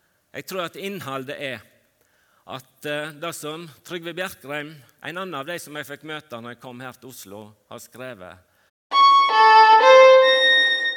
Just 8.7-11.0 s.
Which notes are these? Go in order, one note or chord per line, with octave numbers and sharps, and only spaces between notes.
C#6
A4
C5
A#6